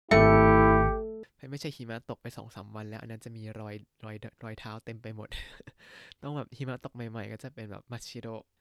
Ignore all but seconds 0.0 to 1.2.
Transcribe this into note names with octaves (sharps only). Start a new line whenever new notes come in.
G#1 A3 E4 G4 A4 C#7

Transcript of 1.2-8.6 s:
ไม่ใช่หิมะตกไปสองสามวันแล้ว อันนั้นจะมีรอยรอยรอยเท้าเต็มไปหมดต้องแบบหิมะตกใหม่ๆ ก็จะเป็นแบบมัชิโร